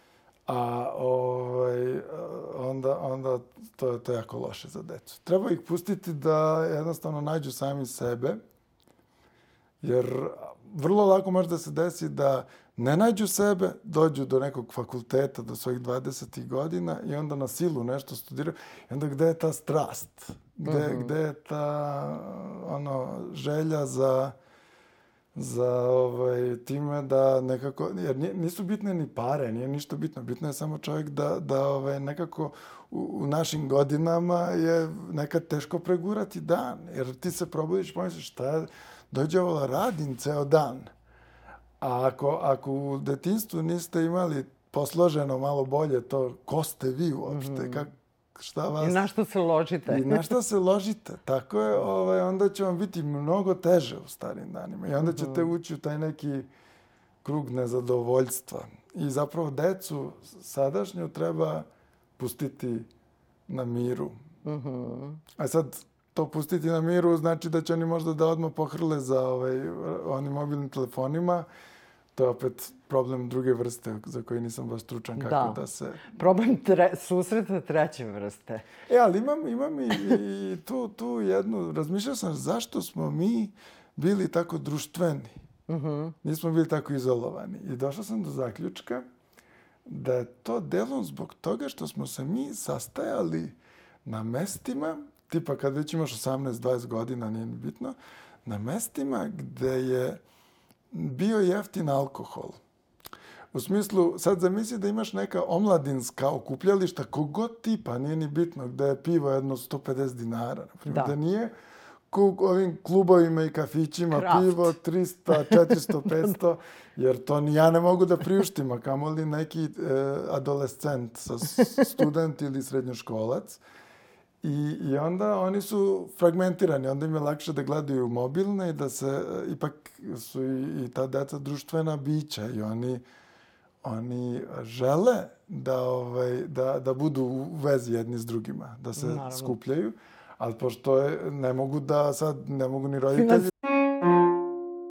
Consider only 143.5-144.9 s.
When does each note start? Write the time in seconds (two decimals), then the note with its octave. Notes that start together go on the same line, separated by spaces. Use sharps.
143.64 C#4
144.02 F3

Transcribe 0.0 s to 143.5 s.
a ovaj, onda, onda to, to je jako loše za decu. Treba ih pustiti da jednostavno nađu sami sebe, jer vrlo lako može da se desi da ne nađu sebe, dođu do nekog fakulteta do svojih 20. godina i onda na silu nešto studiraju. I onda gde je ta strast? Gde, mhm. -huh. gde je ta ono, želja za za ovaj, time da nekako, jer nisu bitne ni pare, nije ništa bitno, bitno je samo čovjek da, da ovaj, nekako u, u našim godinama je nekad teško pregurati dan, jer ti se probudiš, pomisliš šta je, dođe ovo da radim ceo dan. A ako, ako u detinstvu niste imali posloženo malo bolje to ko ste vi uopšte, mm -hmm. kak, šta vas... I na što se ložite. I na što se ložite. Tako je, ovaj, onda će vam biti mnogo teže u starim danima. I onda ćete mm. ući u taj neki krug nezadovoljstva. I zapravo decu sadašnju treba pustiti na miru. Mm -hmm. A sad, to pustiti na miru znači da će oni možda da odmah pohrle za ovaj, onim mobilnim telefonima. To je opet problem druge vrste za koji nisam baš stručan kako da, da se... Problem tre, susreta treće vrste. E, ali imam, imam i, i tu, tu jednu... Razmišljao sam zašto smo mi bili tako društveni. Uh mhm. -huh. Nismo bili tako izolovani. I došao sam do zaključka da je to delom zbog toga što smo se mi sastajali na mestima tipa kad već imaš 18-20 godina, nije bitno, na mestima gde je bio jeftin alkohol. U smislu, sad zamisli da imaš neka omladinska okupljališta, kogod tipa, nije ni bitno, gde je pivo jedno 150 dinara. Naprimjer, da. da nije ku ovim klubovima i kafićima Kraft. pivo 300, 400, 500, jer to ni ja ne mogu da priuštim, a kamoli neki e, adolescent, sa student ili srednjoškolac. I, I onda oni su fragmentirani, onda im je lakše da gledaju mobilne i da se, ipak su i, i ta deca društvena bića i oni, oni žele da, ovaj, da, da budu u vezi jedni s drugima, da se Naravno. skupljaju, ali pošto je, ne mogu da sad, ne mogu ni roditelji